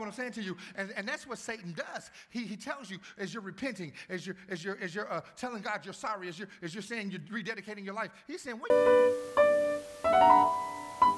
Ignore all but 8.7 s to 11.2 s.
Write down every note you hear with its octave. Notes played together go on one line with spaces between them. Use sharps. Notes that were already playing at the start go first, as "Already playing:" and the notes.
Already playing: B4 D5
B4
D5
E5
F#5
A#5
B5
B5